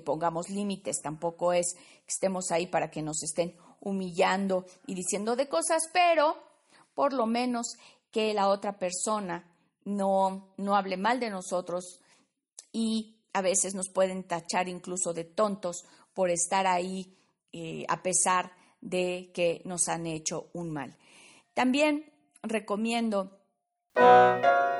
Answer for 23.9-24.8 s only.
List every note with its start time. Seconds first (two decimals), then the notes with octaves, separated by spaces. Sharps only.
23.96 B2 F#3 B3 B4 D#5
24.43 C#5 F5